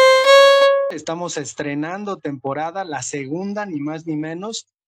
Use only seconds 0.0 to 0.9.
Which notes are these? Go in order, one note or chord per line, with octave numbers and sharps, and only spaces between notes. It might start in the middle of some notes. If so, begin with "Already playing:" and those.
Already playing: C5
C#5